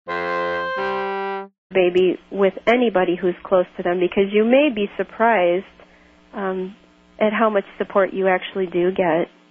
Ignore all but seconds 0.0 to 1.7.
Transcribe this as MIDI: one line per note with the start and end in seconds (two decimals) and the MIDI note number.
0.09 0.64 41
0.09 1.08 72
0.78 1.40 55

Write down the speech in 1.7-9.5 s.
baby with anybody who's close to them because you may be surprised um, at how much support you actually do get.